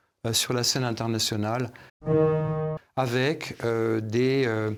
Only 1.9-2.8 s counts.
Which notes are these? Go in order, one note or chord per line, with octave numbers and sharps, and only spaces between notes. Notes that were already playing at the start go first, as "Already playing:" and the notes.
D#3